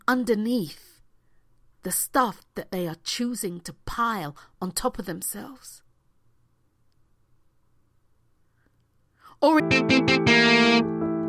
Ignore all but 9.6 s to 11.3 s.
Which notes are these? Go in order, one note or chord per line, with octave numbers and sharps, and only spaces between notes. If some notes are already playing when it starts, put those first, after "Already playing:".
Already playing: E3 A3 E4 G4
A3 C4
E3 C4
C4 G4
A#3 E4
A3
E3
G4
E4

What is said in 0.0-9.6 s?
underneath the stuff that they are choosing to pile on top of themselves. Or